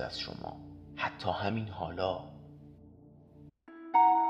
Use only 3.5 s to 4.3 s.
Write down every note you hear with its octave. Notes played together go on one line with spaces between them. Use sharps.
E4
E4 F#5 A#5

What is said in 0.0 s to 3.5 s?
از شما. حتی همین حالا.